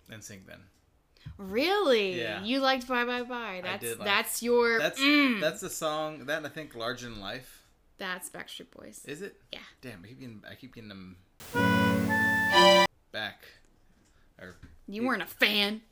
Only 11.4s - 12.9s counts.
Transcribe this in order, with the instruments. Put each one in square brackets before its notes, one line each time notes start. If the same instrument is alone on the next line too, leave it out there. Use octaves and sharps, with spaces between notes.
[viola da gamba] F#2 A2 [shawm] B4
[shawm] A5
[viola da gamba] F#3 F4 [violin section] D5 G5 B5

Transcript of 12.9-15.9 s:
back. Or You weren't a fan.